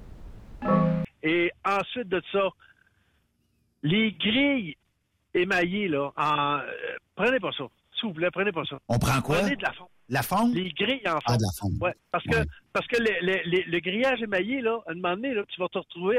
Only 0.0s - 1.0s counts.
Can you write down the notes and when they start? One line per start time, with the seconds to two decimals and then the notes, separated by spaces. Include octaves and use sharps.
0.62 B3
0.65 G3
0.68 E3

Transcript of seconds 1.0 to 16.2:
Et ensuite de ça, les grilles émaillées, là, en, euh, prenez pas ça. S'il vous plaît, prenez pas ça. On prend quoi? Prenez de la fonte. La fonte? Les grilles en fonte. Ah, de la fonte. Ouais, parce que, Ouais. parce que le, grillage émaillé, là, à un moment donné, là, tu vas te retrouver